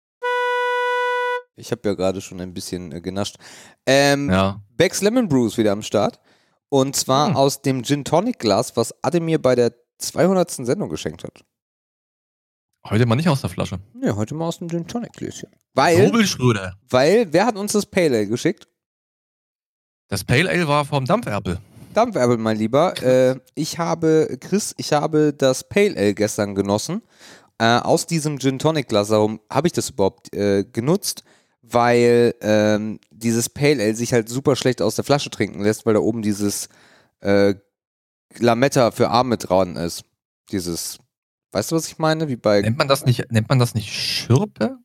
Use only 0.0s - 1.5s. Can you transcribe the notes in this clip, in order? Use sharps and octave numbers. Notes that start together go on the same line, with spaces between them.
B4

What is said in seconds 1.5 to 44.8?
Ich habe ja gerade schon ein bisschen äh, genascht. Ähm, Ja. Beck's Lemon Brew ist wieder am Start. Und zwar Hm. aus dem Gin Tonic Glas, was Ade mir bei der 200. Sendung geschenkt hat. Heute mal nicht aus der Flasche. Nee, heute mal aus dem Gin Tonic Gläschen. Weil, weil, wer hat uns das Pale Ale geschickt? Das Pale Ale war vom Dampferpel. Dampferbel, mein Lieber. Äh, ich habe, Chris, ich habe das Pale Ale gestern genossen. Äh, aus diesem Gin Tonic Glas, warum habe ich das überhaupt äh, genutzt? Weil ähm, dieses Pale Ale sich halt super schlecht aus der Flasche trinken lässt, weil da oben dieses äh, Lametta für Arme dran ist. Dieses, weißt du, was ich meine? Wie bei Nennt man das nicht, nennt man das nicht Schirpe?